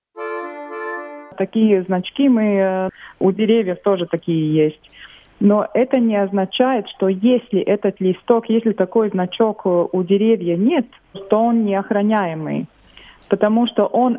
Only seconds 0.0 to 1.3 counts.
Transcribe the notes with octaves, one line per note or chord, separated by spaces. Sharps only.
F4 A4 D5 A5
D4
F4 A4 D5 A5
D4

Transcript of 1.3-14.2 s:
такие значки мы э, у деревьев тоже такие есть. Но это не означает, что если этот листок, если такой значок э, у деревья нет, то он не охраняемый. Потому что он